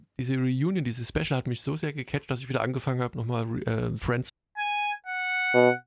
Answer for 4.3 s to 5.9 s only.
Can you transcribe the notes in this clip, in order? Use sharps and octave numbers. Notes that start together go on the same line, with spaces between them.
G#5
F#5
B2